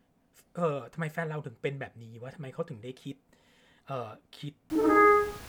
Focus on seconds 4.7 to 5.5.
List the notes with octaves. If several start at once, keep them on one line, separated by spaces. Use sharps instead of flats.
D#4
A4
D#4
G#4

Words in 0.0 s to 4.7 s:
เออทำไมแฟนเราถึงเป็นแบบนี้วะทำไมเขาถึงได้คิดเอ่อคิด